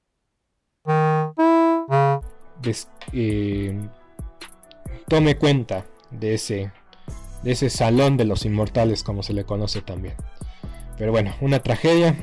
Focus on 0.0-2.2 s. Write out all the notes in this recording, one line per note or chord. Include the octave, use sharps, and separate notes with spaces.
D#3
E4
C#3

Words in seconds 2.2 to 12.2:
eh, tome cuenta de ese, de ese salón de los inmortales como se le conoce también. Pero bueno, una tragedia.